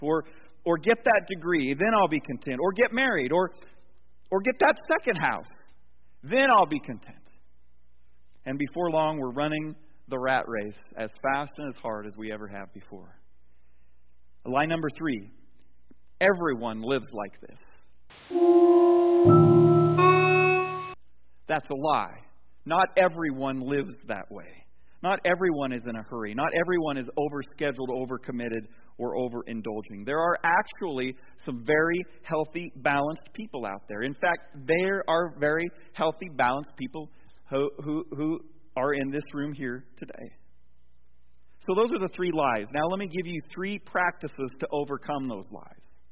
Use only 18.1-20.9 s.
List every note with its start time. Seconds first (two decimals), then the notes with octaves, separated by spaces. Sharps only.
18.33 C#4 E4 F4
19.24 A#1 D#3 E6
19.98 F#4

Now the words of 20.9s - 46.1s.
That's a lie. Not everyone lives that way. Not everyone is in a hurry. Not everyone is overscheduled, overcommitted, or overindulging. There are actually some very healthy, balanced people out there. In fact, there are very healthy, balanced people who, who, who are in this room here today. So those are the three lies. Now let me give you three practices to overcome those lies.